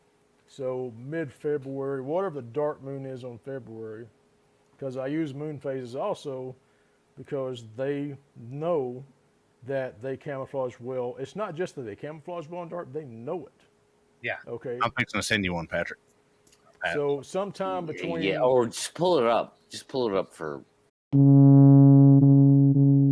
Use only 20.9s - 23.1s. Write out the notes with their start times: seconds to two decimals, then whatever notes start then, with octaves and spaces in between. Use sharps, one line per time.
21.14 C#3
22.21 C#3
22.75 C#3